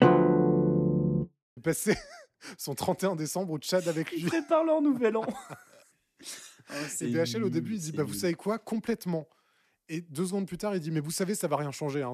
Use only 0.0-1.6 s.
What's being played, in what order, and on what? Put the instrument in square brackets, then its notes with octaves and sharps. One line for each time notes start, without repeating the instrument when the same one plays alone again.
[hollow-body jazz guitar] D2 A#2 D3 F3 F#3 B3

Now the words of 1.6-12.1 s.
passer son 31 décembre au Tchad avec lui. prépare leur nouvel an. Et BHL, au début, il dit bah, Vous savez quoi Complètement. Et deux secondes plus tard, il dit Mais vous savez, ça va rien changer, hein,